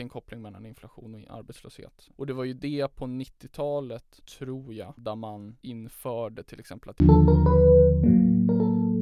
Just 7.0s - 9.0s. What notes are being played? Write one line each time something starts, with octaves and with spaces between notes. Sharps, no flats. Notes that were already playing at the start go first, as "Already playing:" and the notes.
Already playing: D#2 D3 F3
A4
A#4
B4
A2 F#3 A#3
A#4
A4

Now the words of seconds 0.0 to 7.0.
Det är en koppling mellan inflation och arbetslöshet. Och det var ju det på 90-talet, tror jag, där man införde till exempel att